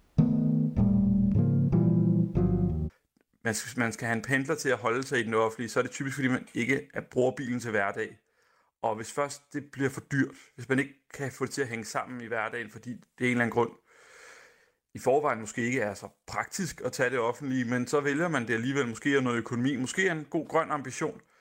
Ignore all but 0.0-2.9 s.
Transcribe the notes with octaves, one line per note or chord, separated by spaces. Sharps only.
D#3 A3 B3
D#1 A2 G3
G#2 C#3 F3 A#3
A#2 E3 F3 G3
G1 F3 F#3
D#2